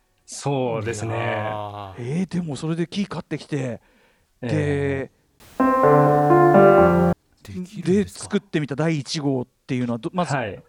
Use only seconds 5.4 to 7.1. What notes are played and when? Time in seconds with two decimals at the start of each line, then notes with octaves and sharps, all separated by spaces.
5.60 C4
5.83 D3
6.06 D3
6.30 F4
6.54 G3
6.78 F2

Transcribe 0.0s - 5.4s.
そうですね。えー、でもそれで木買ってきてえ